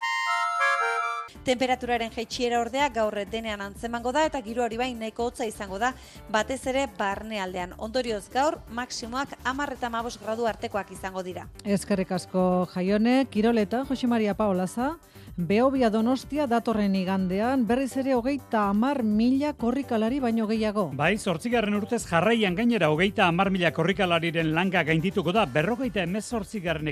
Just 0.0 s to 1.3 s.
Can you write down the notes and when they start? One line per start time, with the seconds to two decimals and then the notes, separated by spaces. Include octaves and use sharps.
0.02 A#5 C6
0.27 F5 E6
0.60 C#5 C6 D6
0.81 A#4 G5
1.02 D6